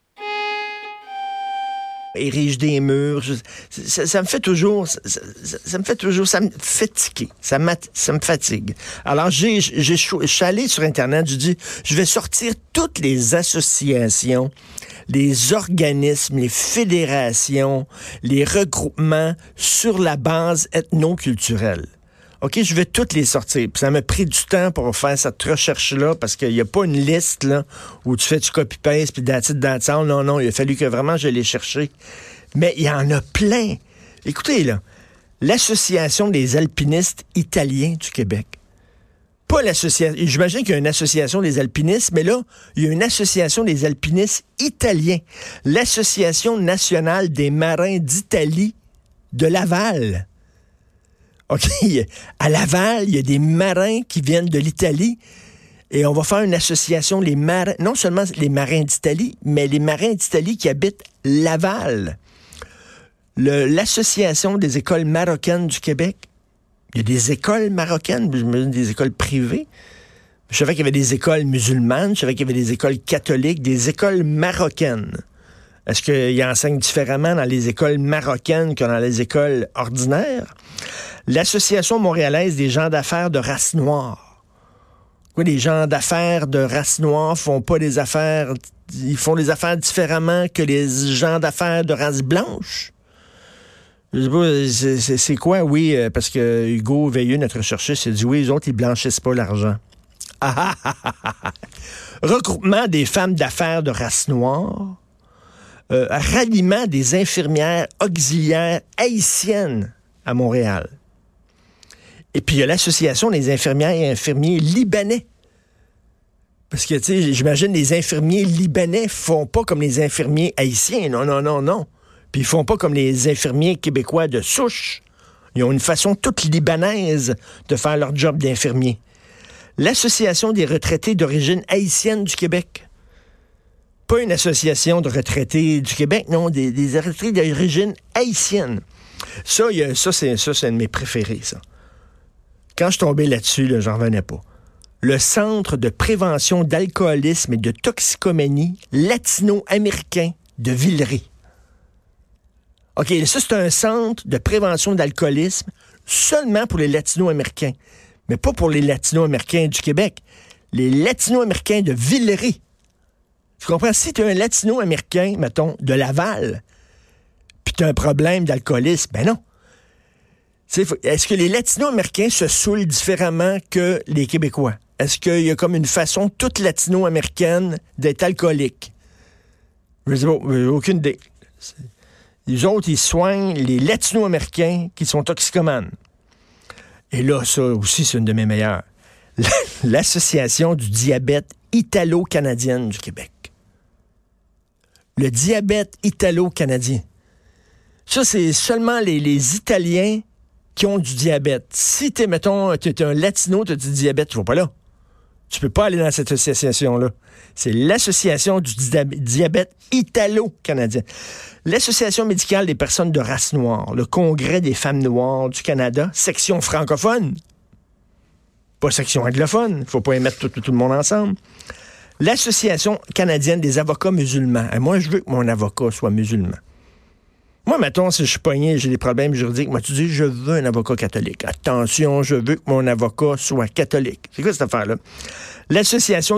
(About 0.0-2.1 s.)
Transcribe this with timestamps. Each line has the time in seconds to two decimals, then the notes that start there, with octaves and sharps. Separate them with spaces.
0.19 G#4
1.07 G5